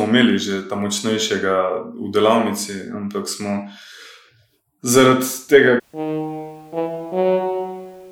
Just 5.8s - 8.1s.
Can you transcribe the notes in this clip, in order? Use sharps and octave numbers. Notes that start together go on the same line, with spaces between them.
D#3
E3
F#3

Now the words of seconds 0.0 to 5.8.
imeli že ta močnejšega v delavnici, ampak smo zaradi tega,